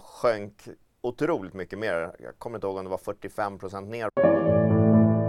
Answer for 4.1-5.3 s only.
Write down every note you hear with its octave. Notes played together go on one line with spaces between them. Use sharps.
C#5
E3 D5
A2
A2
A2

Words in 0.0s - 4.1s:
sjönk otroligt mycket mer. Jag kommer inte ihåg om det var 45% ner